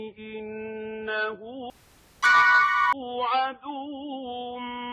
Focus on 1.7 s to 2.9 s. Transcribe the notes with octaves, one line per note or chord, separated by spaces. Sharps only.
B5 C#6 D6 F#6 A#6 C#7